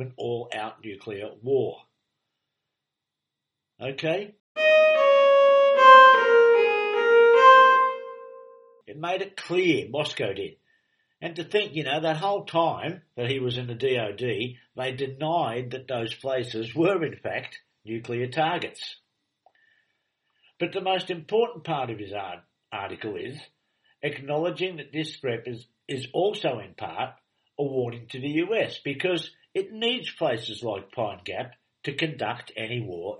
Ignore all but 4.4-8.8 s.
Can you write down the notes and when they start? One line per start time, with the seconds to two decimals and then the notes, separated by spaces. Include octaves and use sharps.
4.56 D#5
4.96 C#5
5.75 C5
6.16 A#4
6.56 G#4
6.95 A#4
7.35 C5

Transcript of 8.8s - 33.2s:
It made it clear, Moscow did. And to think, you know, that whole time that he was in the DOD, they denied that those places were in fact nuclear targets. But the most important part of his article is acknowledging that this threat is, is also in part a warning to the US because it needs places like Pine Gap to conduct any war